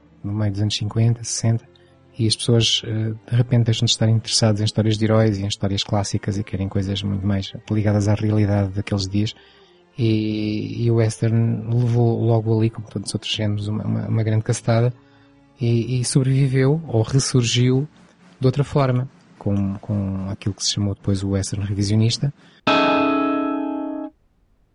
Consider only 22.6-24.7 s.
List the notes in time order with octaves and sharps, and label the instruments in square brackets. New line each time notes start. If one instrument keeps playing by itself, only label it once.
[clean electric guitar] C#4 D#4 G#4 A4 D#5 E5